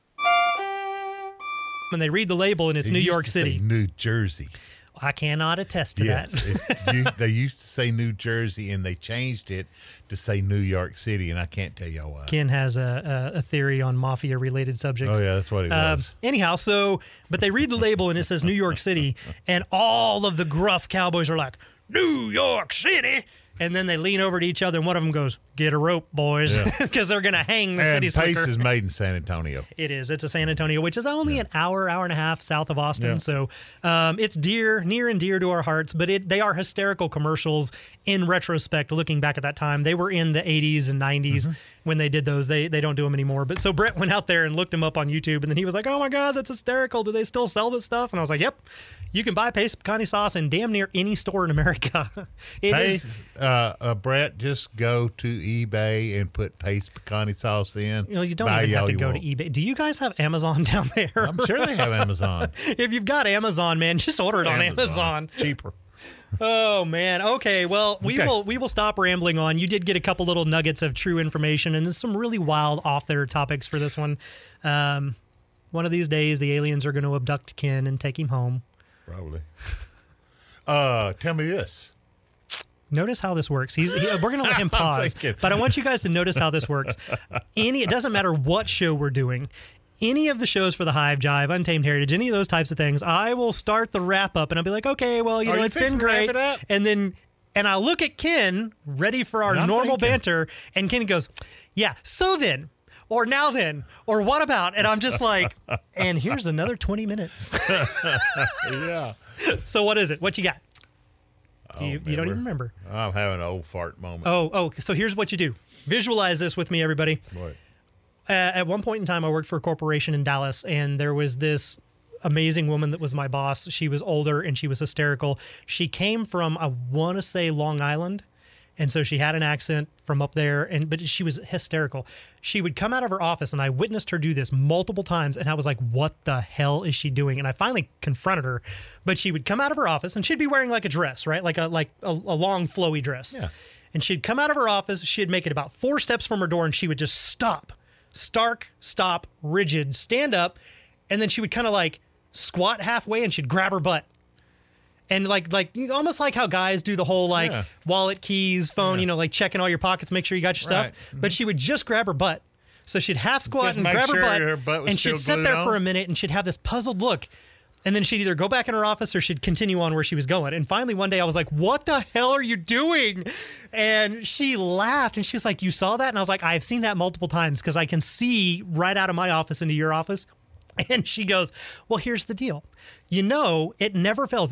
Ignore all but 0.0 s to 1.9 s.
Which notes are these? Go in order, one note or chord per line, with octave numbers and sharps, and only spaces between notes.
F5 D6
G4
D6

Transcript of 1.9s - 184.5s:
And they read the label and it's It New York City. New Jersey. I cannot attest to Yes, that. You- they used to say New Jersey, and they changed it to say New York City, and I can't tell y'all why. Ken has a, a, a theory on mafia related subjects. Oh yeah, that's what it Uh, was. anyhow, so but they read the label and it says New York City, and all of the gruff cowboys are like New York City, and then they lean over to each other, and one of them goes, "Get a rope, boys," Yeah. because they're gonna hang the and city Pace slicker. is made in San Antonio. It is. It's a San Antonio, which is only an hour, hour and a half south of Austin. Yeah. So um, it's dear, near and dear to our hearts. But it, they are hysterical commercials. In retrospect, looking back at that time, they were in the 80s and 90s Mm-hmm. When they did those. They they don't do them anymore. But so Brett went out there and looked them up on YouTube, and then he was like, "Oh my god, that's hysterical! Do they still sell this stuff?" And I was like, "Yep." You can buy Pace Picante sauce in damn near any store in America. It is. Pace, uh, uh, Brett, just go to eBay and put Pace Picante sauce in. You know, you don't even have to go want. to eBay. Do you guys have Amazon down there? I'm sure they have Amazon. if you've got Amazon, man, just order it on Amazon. cheaper. Oh man. Okay. Well, we Okay. will we will stop rambling on. You did get a couple little nuggets of true information, and there's some really wild off their topics for this one. Um, one of these days, the aliens are going to abduct Ken and take him home. Probably. Uh, tell me this. Notice how this works. He's he, we're going to let him pause, but I want you guys to notice how this works. Any it doesn't matter what show we're doing. Any of the shows for the Hive Jive, Untamed Heritage, any of those types of things, I will start the wrap up and I'll be like, okay, well, you Are know, you it's been great. it? And then and I'll look at Ken, ready for our I'm normal thinking. banter, and Ken goes, Yeah, so then, or now then, or what about? And I'm just like, and here's another 20 minutes. Yeah. so what is it? What you got? Do Oh, you, you don't even remember. I'm having an old fart moment. Oh, oh, so here's what you do. Visualize this with me, everybody. What? Uh, at one point in time, I worked for a corporation in Dallas, and there was this amazing woman that was my boss. She was older and she was hysterical. She came from, I want to say, Long Island. And so she had an accent from up there, and but she was hysterical. She would come out of her office, and I witnessed her do this multiple times, and I was like, "What the hell is she doing?" And I finally confronted her. But she would come out of her office, and she'd be wearing like a dress, right, like a like a, a long flowy dress. Yeah. And she'd come out of her office. She'd make it about four steps from her door, and she would just stop, stark, stop, rigid, stand up, and then she would kind of like squat halfway, and she'd grab her butt and like like almost like how guys do the whole like Yeah. wallet keys phone Yeah. you know like checking all your pockets make sure you got your stuff Mm-hmm. but she would just grab her butt so she'd half squat Just and grab her butt, her butt and she'd sit there glued for a minute and she'd have this puzzled look and then she'd either go back in her office or she'd continue on where she was going. And finally, one day I was like, What the hell are you doing? And she laughed and she was like, You saw that? And I was like, I've seen that multiple times because I can see right out of my office into your office. And she goes, Well, here's the deal. You know, it never fails.